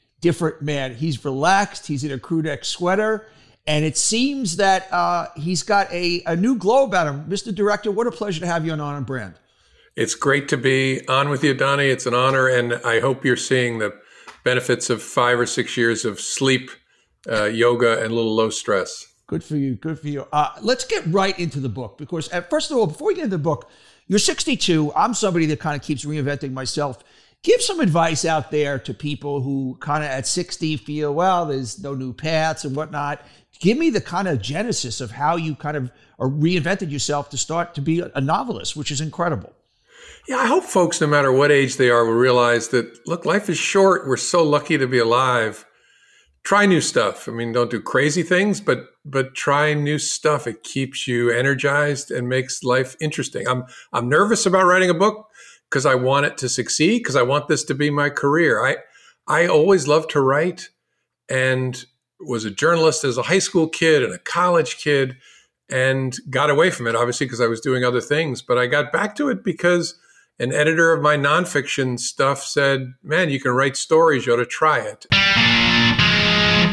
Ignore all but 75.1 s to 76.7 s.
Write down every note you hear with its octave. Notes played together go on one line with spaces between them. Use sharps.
G3
A#2 D4
F3 G#3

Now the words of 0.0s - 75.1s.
different man. He's relaxed. He's in a crew neck sweater. And it seems that uh, he's got a, a new glow about him. Mr. Director, what a pleasure to have you on On Brand. It's great to be on with you, Donny. It's an honor, and I hope you're seeing the benefits of five or six years of sleep, uh, yoga, and a little low stress. Good for you. Good for you. Uh, let's get right into the book because, uh, first of all, before we get into the book, you're 62. I'm somebody that kind of keeps reinventing myself. Give some advice out there to people who kind of at 60 feel, well, there's no new paths and whatnot. Give me the kind of genesis of how you kind of reinvented yourself to start to be a novelist, which is incredible. Yeah, I hope folks, no matter what age they are, will realize that look, life is short. We're so lucky to be alive. Try new stuff. I mean, don't do crazy things, but but try new stuff. It keeps you energized and makes life interesting. I'm I'm nervous about writing a book because I want it to succeed because I want this to be my career. I I always loved to write and was a journalist as a high school kid and a college kid and got away from it obviously because I was doing other things, but I got back to it because an editor of my nonfiction stuff said, Man, you can write stories, you ought to try it.